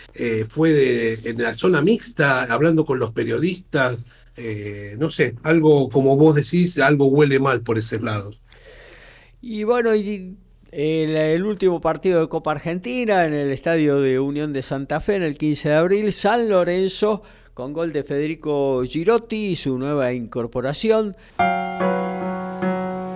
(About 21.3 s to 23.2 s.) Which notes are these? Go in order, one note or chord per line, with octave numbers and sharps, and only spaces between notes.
F#3 F5 G5
F#3 B4 C#5
F#3
F#3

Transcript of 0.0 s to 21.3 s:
eh, fue en la zona mixta, hablando con los periodistas, eh, no sé, algo como vos decís, algo huele mal por esos lados. Y bueno, y el, el, último partido de Copa Argentina en el estadio de Unión de Santa Fe en el 15 de abril, San Lorenzo con gol de Federico Girotti, su nueva incorporación.